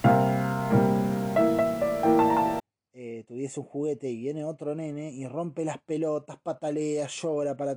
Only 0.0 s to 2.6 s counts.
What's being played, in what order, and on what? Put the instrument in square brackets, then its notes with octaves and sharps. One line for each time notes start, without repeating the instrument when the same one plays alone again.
[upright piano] C3 G3 A#3 F5
C3 G3 A#3
A2 E3 A#3 E5
E5
D5
A2 E3 A#3 G5
A5
A#5
A5